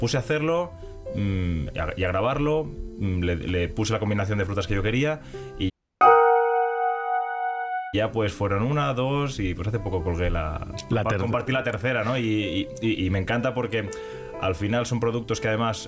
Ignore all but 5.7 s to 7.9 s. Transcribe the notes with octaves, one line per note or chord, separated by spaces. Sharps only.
A#4 F#5 G5 D#6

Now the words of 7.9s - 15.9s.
ya pues fueron una, dos y pues hace poco colgué la... la compartí la tercera, ¿no? y, y me encanta porque al final son productos que además